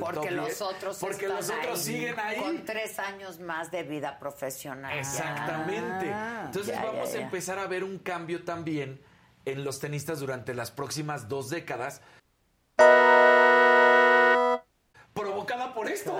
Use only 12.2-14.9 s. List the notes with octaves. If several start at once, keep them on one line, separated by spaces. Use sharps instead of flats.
B3 F#4 A#4 D#5 E5 A#5